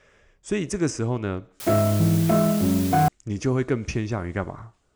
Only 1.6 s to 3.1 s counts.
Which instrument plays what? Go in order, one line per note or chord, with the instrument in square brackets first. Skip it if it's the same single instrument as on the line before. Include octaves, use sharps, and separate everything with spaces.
[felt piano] G#2 E5
E3
G#3 E5
F#2
D#3 F#5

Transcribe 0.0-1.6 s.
所以，这个时候呢，